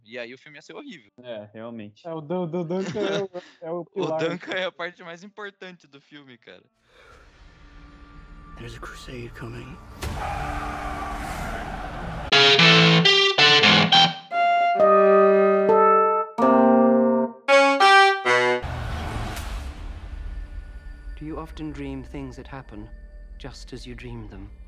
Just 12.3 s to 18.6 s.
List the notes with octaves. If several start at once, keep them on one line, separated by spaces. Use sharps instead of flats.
G#4 F5
E3 A4
G4
A4 F#5
E2 G#2
E2 G5
F5
G3 D#5
A4
C3 A#3
C#4
G4
B2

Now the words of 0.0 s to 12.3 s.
E aí o filme ia ser horrível. É, realmente. É, o Dan- Dan- Duncan é, o- é o O pilar. Duncan é a parte mais importante do filme, cara. There's a crusade coming.